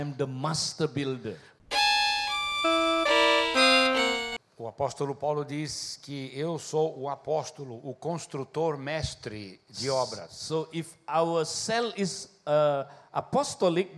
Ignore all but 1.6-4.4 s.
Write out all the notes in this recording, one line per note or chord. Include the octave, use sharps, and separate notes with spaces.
G#5 A5
D6
E4
E4 A#4 D5
C4 F5 D#6
A#3 F#5